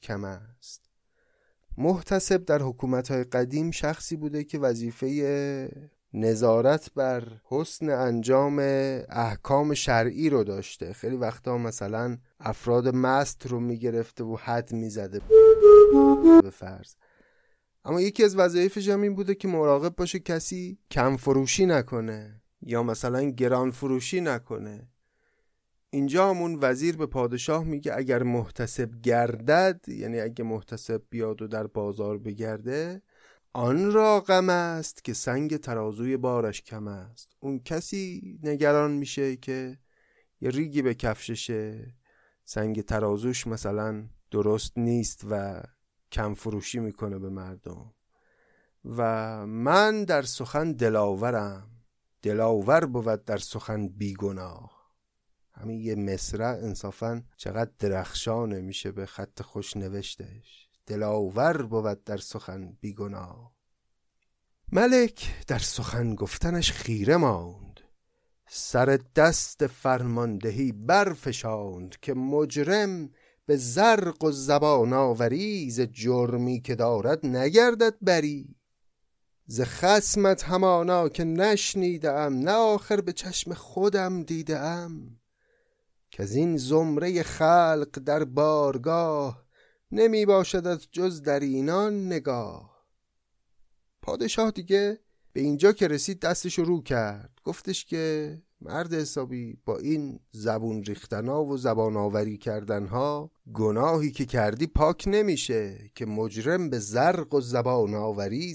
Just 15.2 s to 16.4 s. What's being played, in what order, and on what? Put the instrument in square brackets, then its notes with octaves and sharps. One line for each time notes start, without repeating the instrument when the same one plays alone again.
[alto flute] A4
G#4
C#4
E4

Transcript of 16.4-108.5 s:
به فرض. اما یکی از وظایفش هم این بوده که مراقب باشه کسی کم فروشی نکنه یا مثلا گران فروشی نکنه. اینجا همون وزیر به پادشاه میگه اگر محتسب گردد یعنی اگه محتسب بیاد و در بازار بگرده آن را غم است که سنگ ترازوی بارش کم است. اون کسی نگران میشه که یه ریگی به کفششه. سنگ ترازوش مثلا درست نیست و کم فروشی می‌کنه به مردم. و من در سخن دلاورم. دلاور بود در سخن بیگناه. همین یه مصرع انصافا چقدر درخشانه میشه به خط خوش نوشتش دلاور بود در سخن بیگناه. ملک در سخن گفتنش خیره ماند. سر دست فرماندهی برفشاند که مجرم به زرق و زبان ز جرمی که دارد نگردد بری. ز خسمت همانا که نشنیدم نه آخر به چشم خودم دیدم که از این زمره خلق در بارگاه نمی باشد جز در اینان نگاه. پادشاه دیگه به اینجا که رسید دستش رو کرد. گفتش که مرد حسابی با این زبون ریختنا و زبان آوری کردنها گناهی که کردی پاک نمیشه که مجرم به زرق و زبان آوری